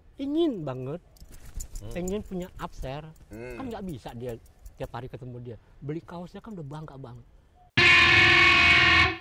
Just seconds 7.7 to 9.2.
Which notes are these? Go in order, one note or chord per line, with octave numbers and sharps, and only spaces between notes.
F4 F#4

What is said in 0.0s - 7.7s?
ingin banget, Hmm. pengen punya upstairs. Hmm. Kan nggak bisa dia tiap hari ketemu dia. Beli kaosnya kan udah bangga banget.